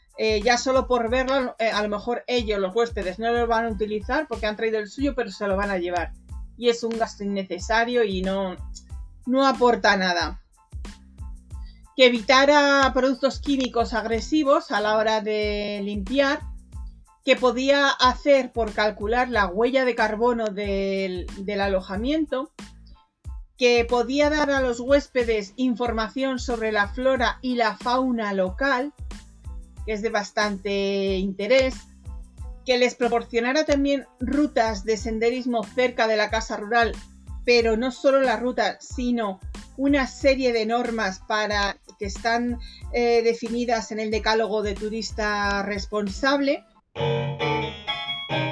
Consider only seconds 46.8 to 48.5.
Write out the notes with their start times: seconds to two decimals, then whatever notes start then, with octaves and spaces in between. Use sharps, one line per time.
46.96 F#2 A#2 C#3 F3
47.39 D#2 C#3 F#4 A4 D5 B5
47.61 G#3
47.87 E5 F5 G#5 C6 C#6
48.08 C#6
48.29 E2 C3 G#3 D#4 G5 G#5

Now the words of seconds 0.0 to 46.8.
Eh, ya solo por verlo, eh, a lo mejor ellos, los huéspedes, no lo van a utilizar porque han traído el suyo, pero se lo van a llevar y es un gasto innecesario y no, no aporta nada. Que evitara productos químicos agresivos a la hora de limpiar, que podía hacer por calcular la huella de carbono del, del alojamiento, que podía dar a los huéspedes información sobre la flora y la fauna local, que es de bastante interés, que les proporcionara también rutas de senderismo cerca de la casa rural, pero no solo la ruta, sino una serie de normas para que están eh, definidas en el decálogo de turista responsable.